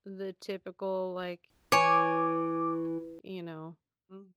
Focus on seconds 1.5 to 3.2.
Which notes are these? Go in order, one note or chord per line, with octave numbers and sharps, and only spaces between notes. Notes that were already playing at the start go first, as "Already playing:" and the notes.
E3 C#5 G#5 D6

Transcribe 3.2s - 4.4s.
you know. Mm,